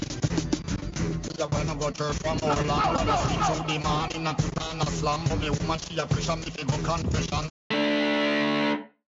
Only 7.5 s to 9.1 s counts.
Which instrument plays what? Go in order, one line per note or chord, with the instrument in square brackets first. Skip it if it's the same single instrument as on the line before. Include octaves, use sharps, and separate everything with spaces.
[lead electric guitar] A3 D4